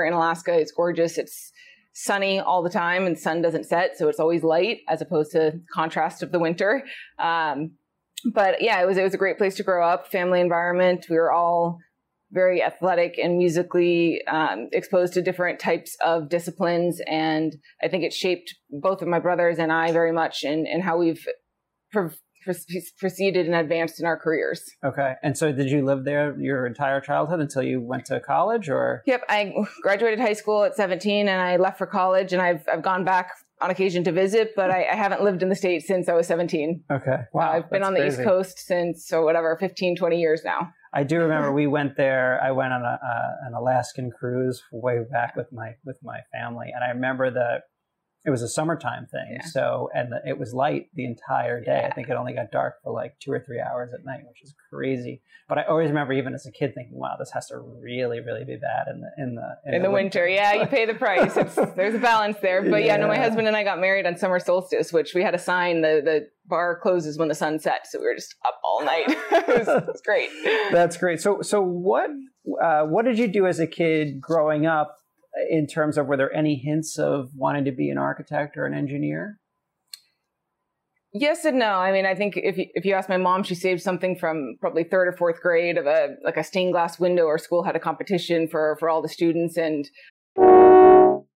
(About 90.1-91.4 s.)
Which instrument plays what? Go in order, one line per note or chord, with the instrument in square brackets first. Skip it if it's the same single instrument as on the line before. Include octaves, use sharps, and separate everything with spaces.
[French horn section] A#2 G#3 D#4 F#4
C#3 G#3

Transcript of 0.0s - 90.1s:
in Alaska is gorgeous. It's sunny all the time and sun doesn't set. So it's always light as opposed to contrast of the winter. Um, but yeah, it was it was a great place to grow up. Family environment. We were all very athletic and musically um, exposed to different types of disciplines, and I think it shaped both of my brothers and I very much in in how we've proceeded and advanced in our careers. Okay. And so did you live there your entire childhood until you went to college or? Yep. I graduated high school at 17 and I left for college and I've, I've gone back on occasion to visit, but I, I, haven't lived in the States since I was 17. Okay. Wow. Uh, I've been on the crazy. East Coast since, so whatever, 15, 20 years now. I do remember we went there. I went on a, uh, an Alaskan cruise way back with my, with my family. And I remember the it was a summertime thing. Yeah. So, and the, it was light the entire day. Yeah. I think it only got dark for like two or three hours at night, which is crazy. But I always remember, even as a kid, thinking, "Wow, this has to really, really be bad in the in the in, the, winter. Yeah, you pay the price. It's, there's a balance there. But yeah. no, my husband and I got married on summer solstice, which we had a sign the the bar closes when the sun sets, so we were just up all night. it, was, it was great. That's great. So, so what uh, what did you do as a kid growing up? In terms of were there any hints of wanting to be an architect or an engineer? Yes and no. I mean, I think if you, if you ask my mom, she saved something from probably third or fourth grade of a like a stained glass window. Our school had a competition for for all the students, and